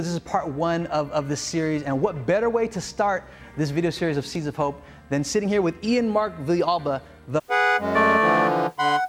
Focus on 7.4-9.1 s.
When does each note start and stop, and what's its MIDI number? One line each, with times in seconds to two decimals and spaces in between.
7.50 7.76 68
7.50 7.76 71
7.50 7.76 78
7.79 8.16 42
7.79 8.16 56
7.95 8.47 57
7.95 8.47 74
8.21 8.66 50
8.21 8.66 52
8.21 8.66 53
8.79 8.96 50
8.79 9.04 78
8.79 8.96 83
8.79 8.96 84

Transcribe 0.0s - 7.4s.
This is part one of, of this series. And what better way to start this video series of Seeds of Hope than sitting here with Ian Mark Villalba, the